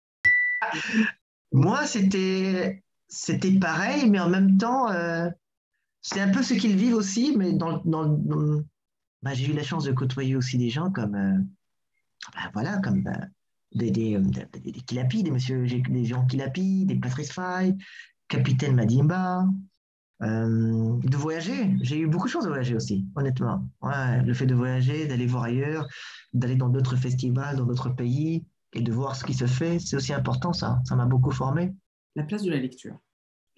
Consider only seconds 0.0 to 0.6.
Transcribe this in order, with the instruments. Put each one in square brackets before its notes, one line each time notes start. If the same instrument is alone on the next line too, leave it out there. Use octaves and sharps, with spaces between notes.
[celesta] B6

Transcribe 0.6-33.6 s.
Moi, c'était c'était pareil, mais en même temps, euh, c'est un peu ce qu'ils vivent aussi, mais dans, bah, j'ai eu la chance de côtoyer aussi des gens comme, euh, bah, voilà, comme bah, des, euh, Kilapi, des, monsieur, des Jean Kilapi, des Patrice Fay, Capitaine Madimba, euh, de voyager. J'ai eu beaucoup de chance de voyager aussi, honnêtement. Le fait de voyager, d'aller voir ailleurs, d'aller dans d'autres festivals, dans d'autres pays et de voir ce qui se fait, c'est aussi important ça. Ça m'a beaucoup formé. La place de la lecture.